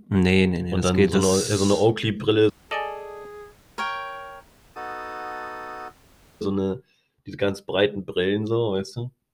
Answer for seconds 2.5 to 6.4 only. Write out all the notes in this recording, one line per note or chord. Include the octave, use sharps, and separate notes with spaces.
G#4 A4 D5 D#5 G#5 A6 A#6
A#4 C#5 G5
B3 D#4 F#4 A4 A5 D#6